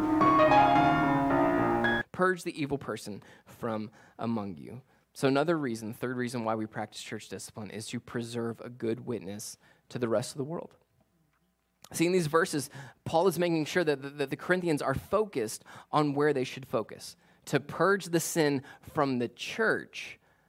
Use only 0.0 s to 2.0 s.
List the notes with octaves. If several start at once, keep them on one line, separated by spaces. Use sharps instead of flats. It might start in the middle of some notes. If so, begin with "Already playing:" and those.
Already playing: A#1 G#2
C#2 C#6
D#5
C#3 G#5
F5
D#2 F5
C#3
A#1
A#2
G#6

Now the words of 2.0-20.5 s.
Purge the evil person from among you. So, another reason, third reason why we practice church discipline is to preserve a good witness to the rest of the world. See, in these verses, Paul is making sure that the, that the Corinthians are focused on where they should focus to purge the sin from the church,